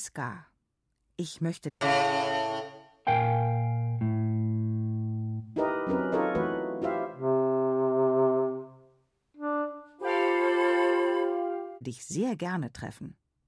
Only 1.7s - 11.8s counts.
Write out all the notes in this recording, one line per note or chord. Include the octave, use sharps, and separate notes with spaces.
A2 C#3
A#2 A#4 F5 G5 G#5
A2
D#4 E4 G4 A#4 B4 D#5
F#3 C4 C#4 A#4 B4
D#4 F4 A4 A#4 C#5 D#5
E3 A3 F#4 B4
E4 F4 G4 C5 E5 F5
C3
D4
F4 G4 A4 C5 F5 B5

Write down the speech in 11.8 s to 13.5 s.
dich sehr gerne treffen.